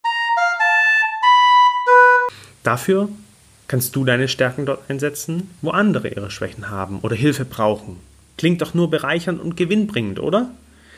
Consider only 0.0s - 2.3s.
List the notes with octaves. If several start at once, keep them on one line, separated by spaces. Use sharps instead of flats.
A#5
F5
A5
B5
B4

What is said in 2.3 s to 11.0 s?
Dafür kannst du deine Stärken dort einsetzen, wo andere ihre Schwächen haben oder Hilfe brauchen. Klingt doch nur bereichernd und gewinnbringend, oder?